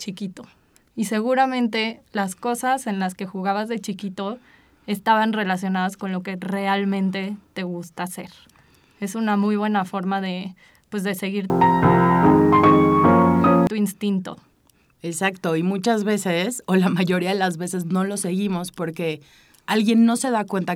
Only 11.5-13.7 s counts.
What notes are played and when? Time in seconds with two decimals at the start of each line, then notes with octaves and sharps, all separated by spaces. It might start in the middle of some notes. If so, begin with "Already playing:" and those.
Already playing: C2 C3 F3
11.61 A#5
11.82 C2 C3 F3
12.23 F2 D#3 G#3
12.52 C6
12.63 F2 D#3 G#3 C#6
13.03 F#2 F3 A#3 C#4
13.44 F3 A#3 C#4 D#6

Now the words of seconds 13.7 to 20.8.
tu instinto. Exacto, y muchas veces, o la mayoría de las veces, no lo seguimos porque alguien no se da cuenta